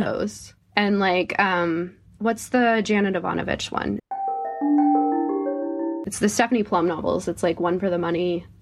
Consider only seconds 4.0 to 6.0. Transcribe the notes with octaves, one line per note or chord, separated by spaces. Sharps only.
G5
A#4
E5
D4
G5
A#4
E4
G4
C#5
E4
E4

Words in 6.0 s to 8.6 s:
It's the Stephanie Plum novels. It's like one for the money.